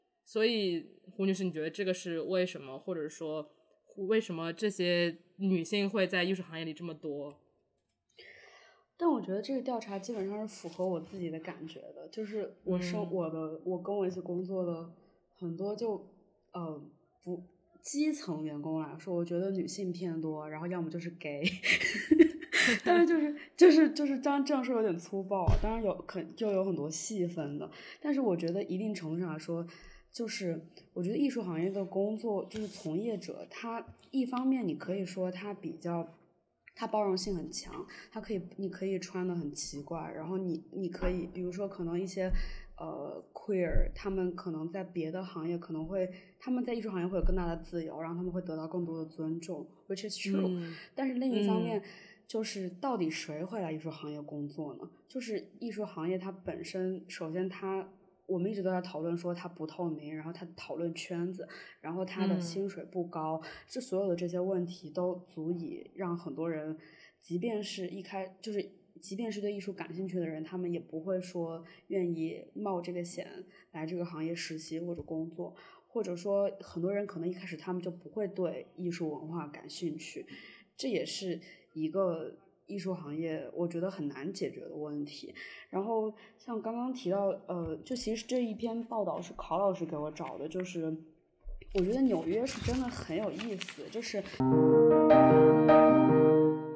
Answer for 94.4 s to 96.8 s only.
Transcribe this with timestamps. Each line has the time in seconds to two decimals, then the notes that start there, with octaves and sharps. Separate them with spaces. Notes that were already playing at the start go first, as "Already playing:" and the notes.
Already playing: C3
94.51 D#3
94.71 A#3
94.90 D#4
95.10 C3 D#5 G5
95.30 D#3
95.49 A#3
95.68 D#4 D#5 G5
95.88 C3
96.08 D#3